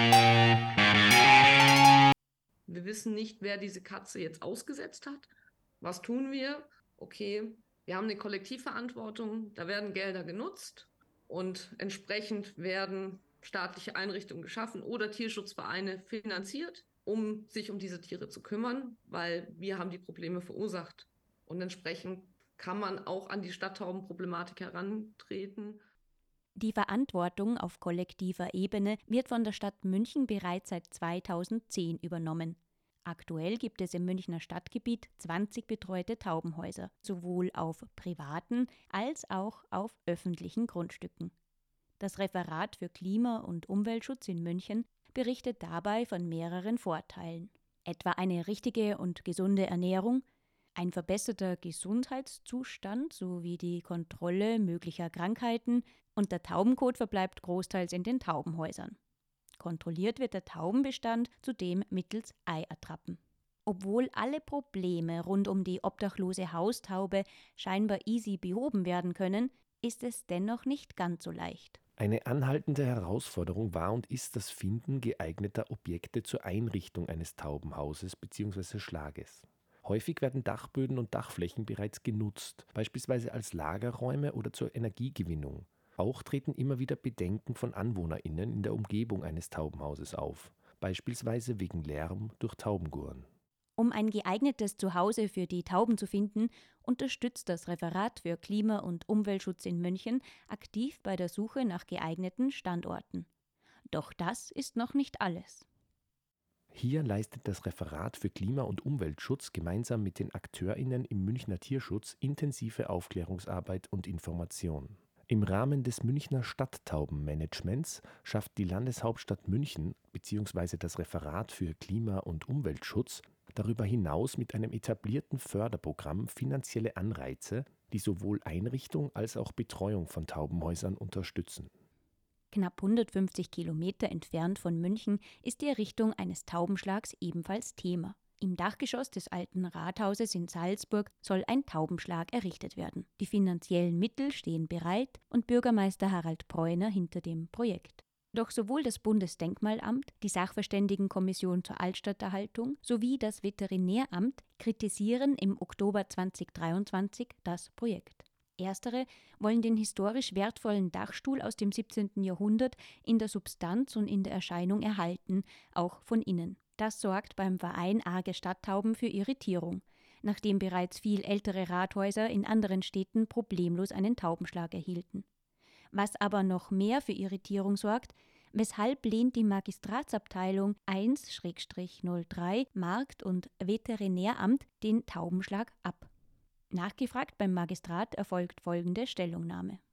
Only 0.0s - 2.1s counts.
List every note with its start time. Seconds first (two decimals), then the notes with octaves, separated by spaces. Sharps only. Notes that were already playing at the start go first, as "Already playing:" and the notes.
Already playing: A#2
0.12 G5
0.78 G#2
0.94 G#2
1.11 B2 G#5
1.24 C#3
1.28 C3
1.43 C#3
1.60 A5
1.68 G#5
1.76 A5
1.85 G#5